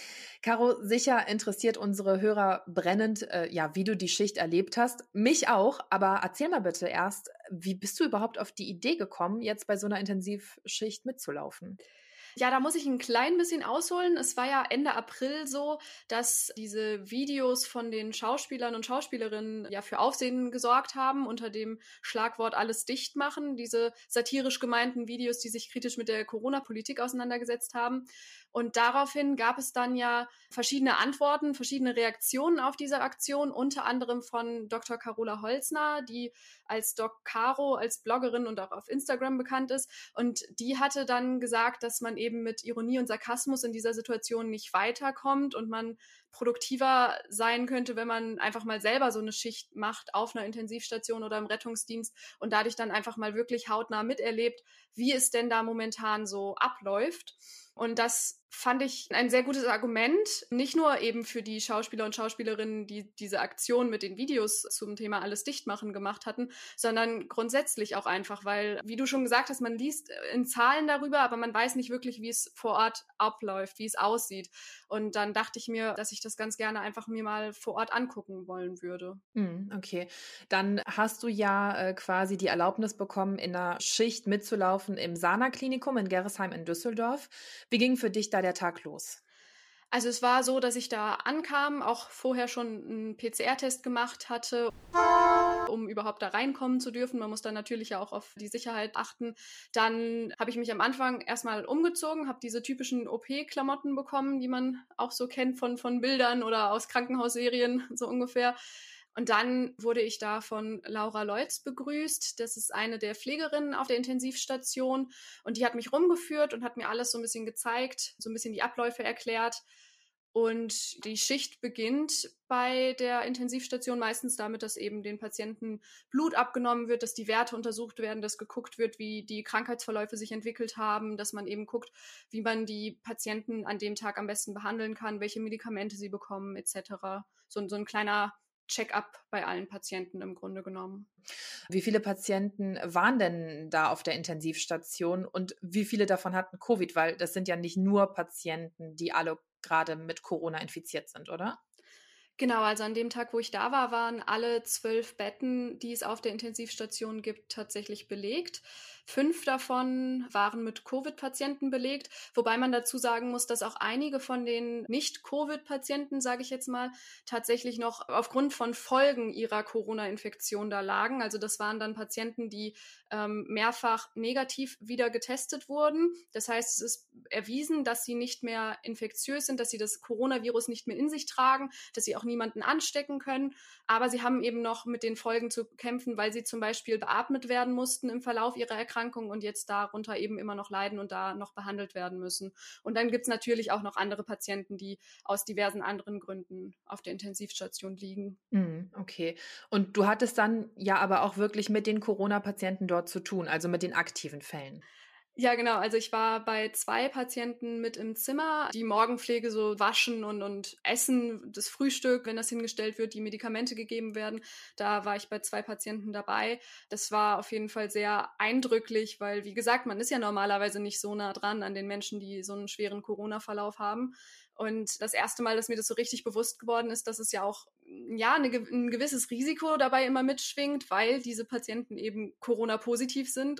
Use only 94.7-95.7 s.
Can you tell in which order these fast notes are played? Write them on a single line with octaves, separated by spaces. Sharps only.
F4 A4 E4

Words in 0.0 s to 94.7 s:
Caro, sicher interessiert unsere Hörer brennend, äh, ja, wie du die Schicht erlebt hast. Mich auch, aber erzähl mal bitte erst, wie bist du überhaupt auf die Idee gekommen, jetzt bei so einer Intensivschicht mitzulaufen? Ja, da muss ich ein klein bisschen ausholen. Es war ja Ende April so, dass diese Videos von den Schauspielern und Schauspielerinnen ja für Aufsehen gesorgt haben unter dem Schlagwort alles dicht machen. Diese satirisch gemeinten Videos, die sich kritisch mit der Corona-Politik auseinandergesetzt haben. Und daraufhin gab es dann ja verschiedene Antworten, verschiedene Reaktionen auf diese Aktion, unter anderem von Dr. Carola Holzner, die als Doc Caro, als Bloggerin und auch auf Instagram bekannt ist. Und die hatte dann gesagt, dass man eben mit Ironie und Sarkasmus in dieser Situation nicht weiterkommt und man produktiver sein könnte, wenn man einfach mal selber so eine Schicht macht auf einer Intensivstation oder im Rettungsdienst und dadurch dann einfach mal wirklich hautnah miterlebt, wie es denn da momentan so abläuft. Und das fand ich ein sehr gutes Argument, nicht nur eben für die Schauspieler und Schauspielerinnen, die diese Aktion mit den Videos zum Thema alles dicht machen gemacht hatten, sondern grundsätzlich auch einfach, weil, wie du schon gesagt hast, man liest in Zahlen darüber, aber man weiß nicht wirklich, wie es vor Ort abläuft, wie es aussieht. Und dann dachte ich mir, dass ich das ganz gerne einfach mir mal vor Ort angucken wollen würde. Hm, okay, dann hast du ja äh, quasi die Erlaubnis bekommen, in einer Schicht mitzulaufen im Sana-Klinikum in Gerresheim in Düsseldorf. Wie ging für dich da der Tag los? Also es war so, dass ich da ankam, auch vorher schon einen PCR-Test gemacht hatte,